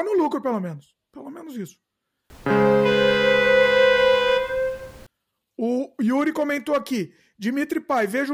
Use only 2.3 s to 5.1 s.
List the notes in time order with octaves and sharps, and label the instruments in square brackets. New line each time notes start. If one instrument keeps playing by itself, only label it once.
[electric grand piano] C#3 G#3 [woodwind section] C5
[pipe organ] B4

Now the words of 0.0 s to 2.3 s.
no lucro, pelo menos. Pelo menos isso.